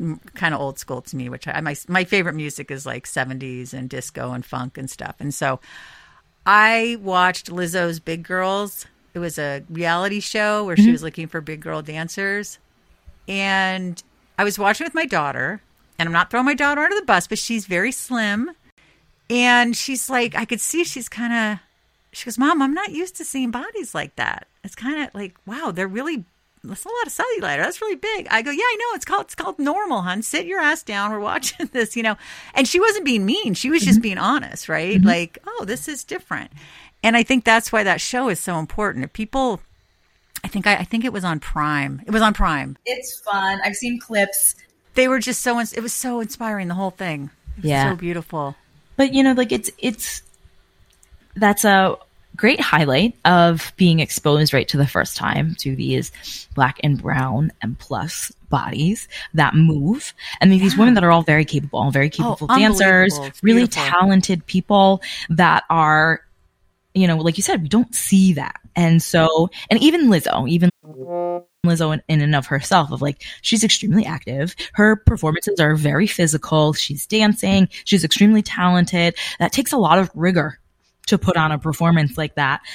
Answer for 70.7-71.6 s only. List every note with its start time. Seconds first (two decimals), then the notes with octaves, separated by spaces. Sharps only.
70.86 D#3
70.94 C3
71.03 F3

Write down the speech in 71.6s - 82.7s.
Lizzo in, in, and of herself, of like, she's extremely active. Her performances are very physical. She's dancing. She's extremely talented. That takes a lot of rigor to put on a performance like that.